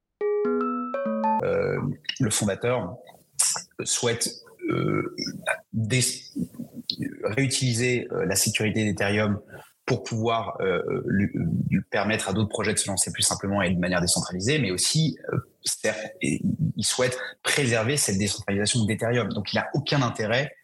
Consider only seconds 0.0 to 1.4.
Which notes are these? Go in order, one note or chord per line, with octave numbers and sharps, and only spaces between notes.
G#4
B3
E6
C#5
A3
A5